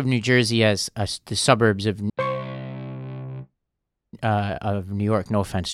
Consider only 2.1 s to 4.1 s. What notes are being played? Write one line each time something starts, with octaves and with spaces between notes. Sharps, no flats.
C2 C5 C6 C#6